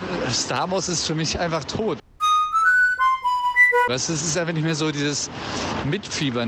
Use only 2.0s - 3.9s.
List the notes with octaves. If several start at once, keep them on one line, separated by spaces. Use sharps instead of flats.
D#6
E6
F#6
C6
B5
B5
B6
B4